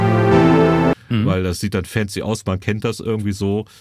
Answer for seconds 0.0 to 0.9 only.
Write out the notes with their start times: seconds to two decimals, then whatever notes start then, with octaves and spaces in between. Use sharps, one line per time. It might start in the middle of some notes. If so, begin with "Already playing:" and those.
Already playing: A2 F3 G4
0.30 E2 C3 E3 A4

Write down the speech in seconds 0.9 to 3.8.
mhm. weil das sieht dann fancy aus, man kennt das irgendwie so